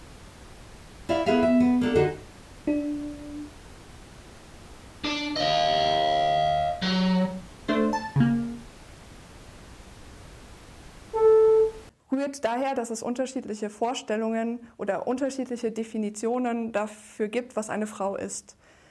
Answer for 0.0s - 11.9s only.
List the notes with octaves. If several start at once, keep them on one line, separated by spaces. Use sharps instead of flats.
E4 D5 E5 F5
B3 E4 G#4 E5 F5
E5
B3
A#3 D4 A4
D3 D4 D#4 F#4 G#4
D4
D4
D#5 F5
F#3
A3 D4 C5
A5
C#3 A#3
A4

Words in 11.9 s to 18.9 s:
rührt daher, dass es unterschiedliche Vorstellungen oder unterschiedliche Definitionen dafür gibt, was eine Frau ist.